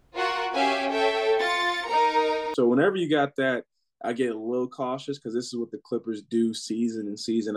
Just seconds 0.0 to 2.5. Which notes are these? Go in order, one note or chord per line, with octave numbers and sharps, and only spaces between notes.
F4 F#4 A#4 F#5 C#6
C#4 G4 E5 F5 G#5
A4 C#5 E5 G5
F4 A6 C#7
D#4 A#4 A#5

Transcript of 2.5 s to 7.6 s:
So whenever you got that, I get a little cautious because this is what the Clippers do season and season